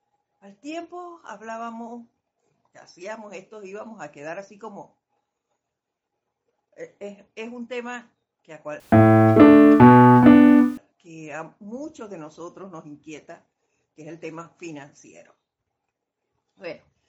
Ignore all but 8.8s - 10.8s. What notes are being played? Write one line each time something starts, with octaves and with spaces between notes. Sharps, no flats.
A2
A3 D4
B2
B3 D4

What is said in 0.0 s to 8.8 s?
al tiempo hablábamos, hacíamos esto, íbamos a quedar así como... Eh, es un tema que a,